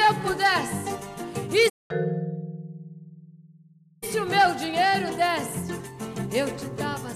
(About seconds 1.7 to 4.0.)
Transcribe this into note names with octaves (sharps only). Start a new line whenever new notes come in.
D#3 F3 F#4 A4 A#4 C5